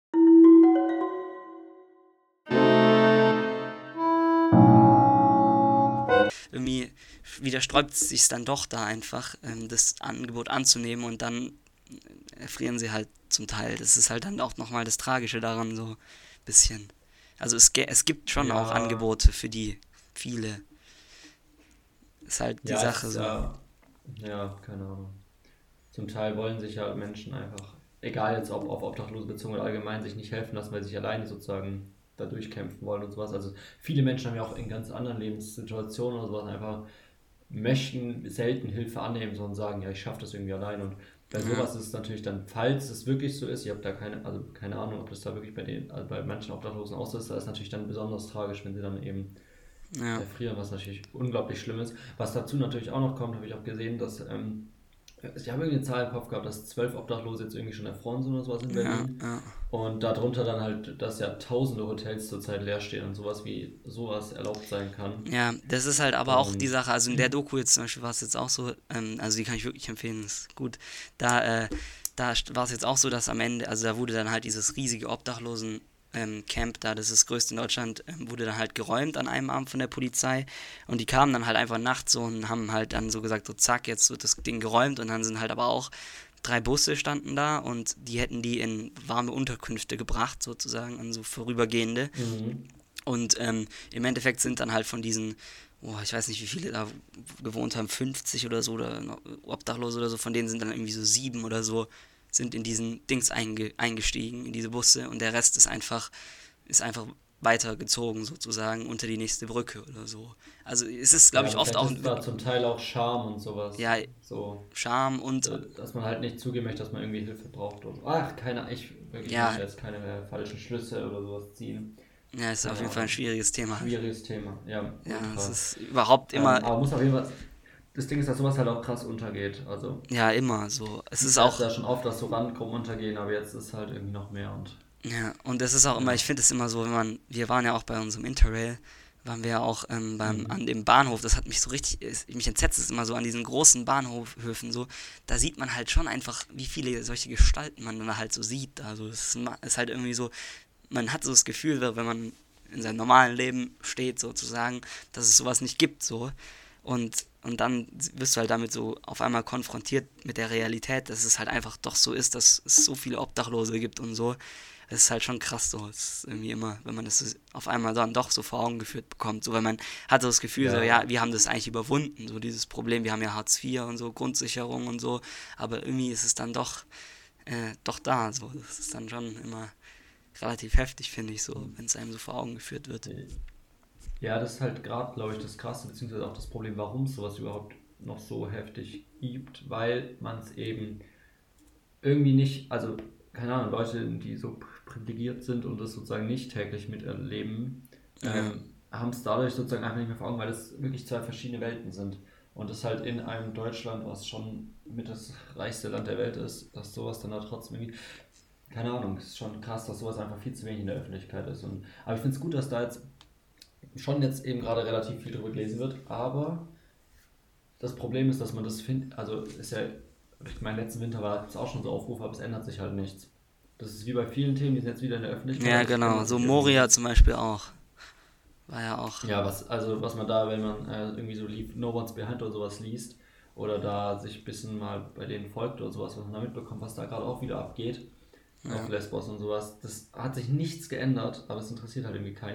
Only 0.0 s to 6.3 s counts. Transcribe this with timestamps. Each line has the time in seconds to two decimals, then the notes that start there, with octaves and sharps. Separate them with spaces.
0.14 E4
0.27 E4
0.44 F#4
0.63 F#5
0.75 C#5
0.89 F5
1.01 F#4
2.51 C3 A3 C4 D#4 F#4 A4
3.95 E4
4.52 B1 A2 C#4
6.09 G#2 B4 C5 F#5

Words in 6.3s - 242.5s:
irgendwie widersträubt es sich dann doch da einfach, ähm, das Angebot anzunehmen und dann erfrieren sie halt zum Teil. Das ist halt dann auch nochmal das Tragische daran, so ein bisschen. Also es, ge- es gibt schon Ja. auch Angebote für die, viele. Ist halt die Ja, Sache es, so. Ja, ja, keine Ahnung. Zum Teil wollen sich ja Menschen einfach, egal jetzt ob auf Obdachlose bezogen oder allgemein, sich nicht helfen lassen, weil sie sich alleine sozusagen da durchkämpfen wollen und sowas. Also viele Menschen haben ja auch in ganz anderen Lebenssituationen oder sowas einfach möchten selten Hilfe annehmen, sondern sagen, ja, ich schaffe das irgendwie allein. Und bei Ja. sowas ist es natürlich dann, falls es wirklich so ist, ich habe da keine, also keine Ahnung, ob das da wirklich bei den, also bei manchen Obdachlosen auch so ist, da ist natürlich dann besonders tragisch, wenn sie dann eben Ja. erfrieren, was natürlich unglaublich schlimm ist. Was dazu natürlich auch noch kommt, habe ich auch gesehen, dass ähm, ich habe irgendwie eine Zahl im Kopf gehabt, dass zwölf Obdachlose jetzt irgendwie schon erfroren sind oder sowas in Ja, Berlin. ja. Und darunter dann halt, dass ja tausende Hotels zurzeit leer stehen und sowas wie sowas erlaubt sein kann. Ja, das ist halt aber auch Und- die Sache, also in der Doku jetzt zum Beispiel war es jetzt auch so, ähm, also die kann ich wirklich empfehlen, ist gut. Da, äh, da war es jetzt auch so, dass am Ende, also da wurde dann halt dieses riesige Obdachlosen ähm, Camp da, das ist das größte in Deutschland, ähm, wurde dann halt geräumt an einem Abend von der Polizei und die kamen dann halt einfach nachts so und haben halt dann so gesagt, so zack, jetzt wird das Ding geräumt und dann sind halt aber auch drei Busse standen da und die hätten die in warme Unterkünfte gebracht sozusagen, an so vorübergehende. Mhm. Und ähm, im Endeffekt sind dann halt von diesen, oh, ich weiß nicht, wie viele da gewohnt haben, 50 oder so, oder Obdachlose oder so, von denen sind dann irgendwie so sieben oder so, sind in diesen Dings einge eingestiegen, in diese Busse und der Rest ist einfach, ist einfach weitergezogen sozusagen unter die nächste Brücke oder so. Also es ist, glaube Ja, ich, oft auch ist da zum Teil auch Scham und sowas. Ja. So, Scham und äh, dass man halt nicht zugeben möchte, dass man irgendwie Hilfe braucht. So. Ach, keine, ich wirklich Ja. jetzt keine äh, falschen Schlüsse oder sowas ziehen. ja, ist auf Ja. jeden Fall ein schwieriges Thema. Schwieriges Thema, ja. Ja, es ist überhaupt immer, Ähm, aber muss auf jeden Fall. Das Ding ist, dass sowas halt auch krass untergeht. Also, ja, immer so. Es ist es auch, ja schon oft, dass so Randgruppen untergehen, aber jetzt ist halt irgendwie noch mehr und. Ja, und das ist auch immer, ich finde es immer so, wenn man, wir waren ja auch bei unserem Interrail, waren wir ja auch ähm, beim, Mhm. an dem Bahnhof, das hat mich so richtig, es- mich entsetzt es immer so an diesen großen Bahnhofhöfen so, da sieht man halt schon einfach, wie viele solche Gestalten man dann halt so sieht, also es ist ist halt irgendwie so, man hat so das Gefühl, wenn man in seinem normalen Leben steht sozusagen, dass es sowas nicht gibt so und und dann wirst du halt damit so auf einmal konfrontiert mit der Realität, dass es halt einfach doch so ist, dass es so viele Obdachlose gibt und so. Es ist halt schon krass so. Es ist irgendwie immer, wenn man das so auf einmal dann doch so vor Augen geführt bekommt. So, weil man hat so das Gefühl, so, Ja. ja, wir haben das eigentlich überwunden, so dieses Problem. Wir haben ja Hartz IV und so, Grundsicherung und so. Aber irgendwie ist es dann doch, äh, doch da. So. Das ist dann schon immer relativ heftig, finde ich, so, wenn es einem so vor Augen geführt wird. Ja, das ist halt gerade, glaube ich, das Krasse, beziehungsweise auch das Problem, warum es sowas überhaupt noch so heftig gibt, weil man es eben irgendwie nicht, also keine Ahnung, Leute, die so privilegiert sind und das sozusagen nicht täglich miterleben, Ja. ähm, haben es dadurch sozusagen einfach nicht mehr vor Augen, weil es wirklich zwei verschiedene Welten sind. Und das halt in einem Deutschland, was schon mit das reichste Land der Welt ist, dass sowas dann da trotzdem irgendwie, keine Ahnung, es ist schon krass, dass sowas einfach viel zu wenig in der Öffentlichkeit ist. Und, aber ich finde es gut, dass da jetzt schon jetzt eben gerade relativ viel drüber gelesen wird, aber das Problem ist, dass man das findet, also ist ja, ich meine, letzten Winter war es auch schon so Aufrufe, aber es ändert sich halt nichts. Das ist wie bei vielen Themen, die sind jetzt wieder in der Öffentlichkeit. Ja, genau. So Moria zum Beispiel auch. War ja auch. Ja, was, also was man da, wenn man äh, irgendwie so Leave No One's Behind oder sowas liest, oder da sich ein bisschen mal bei denen folgt oder sowas, was man da mitbekommt, was da gerade auch wieder abgeht, Ja. auf Lesbos und sowas, das hat sich nichts geändert, aber es interessiert halt irgendwie keinen.